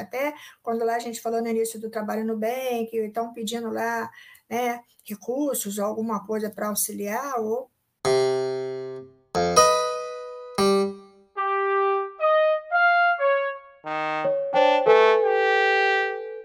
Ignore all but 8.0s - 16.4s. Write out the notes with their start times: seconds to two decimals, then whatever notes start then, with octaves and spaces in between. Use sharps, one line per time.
8.05 C3
9.35 F2
9.57 B4 D#5 B5
10.58 G3
11.37 G4
12.20 D#5
12.72 F5
13.19 C#5
13.86 D#3
14.25 C#5
14.54 D4 C5 C#5 G5
14.86 A3 A4 B4 G#5
15.24 G4